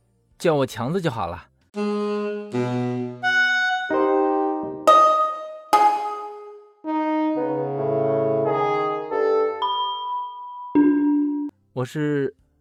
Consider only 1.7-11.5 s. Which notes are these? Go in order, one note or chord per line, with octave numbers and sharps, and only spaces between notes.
G#3
B2
F#5
D#4 G4 A#4 C5
D#5
G#4
D#4
C#3 B3
A2
D#3 G#4
G2 A4
B5
D4